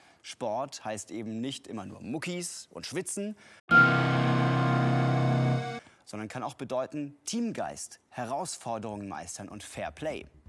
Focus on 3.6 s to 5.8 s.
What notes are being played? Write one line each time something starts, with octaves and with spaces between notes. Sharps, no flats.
C3 E3 A#3 F4 F#5 F6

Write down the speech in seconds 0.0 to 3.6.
Sport heißt eben nicht immer nur Muckis und Schwitzen,